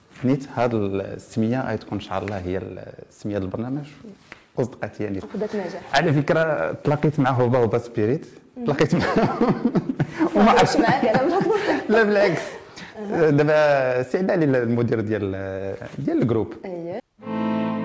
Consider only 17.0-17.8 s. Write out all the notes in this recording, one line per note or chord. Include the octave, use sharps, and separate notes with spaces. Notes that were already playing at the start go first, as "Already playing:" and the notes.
A2 E3 A3 C4 D#4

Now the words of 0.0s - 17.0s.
نيت هذه السمية غتكون ان شاء الله هي السمية البرنامج؟ وصدقت يعني. وخذت نجاح. على فكرة تلاقيت مع Hoba Hoba Spirit. تلاقيت معاه وما عرفتش معاك أنا لا بالعكس. دابا سي علي المدير ديال ديال ال groupe. أيه.